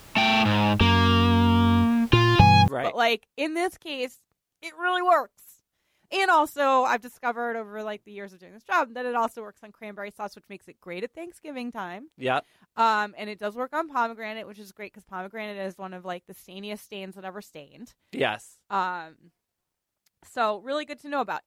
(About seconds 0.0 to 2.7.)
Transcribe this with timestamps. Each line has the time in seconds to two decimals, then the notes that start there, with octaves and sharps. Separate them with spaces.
0.17 A3 G5
0.45 G#2
0.80 F#2 A#3
2.13 A#2 F4
2.39 G2 B2 E3 G#5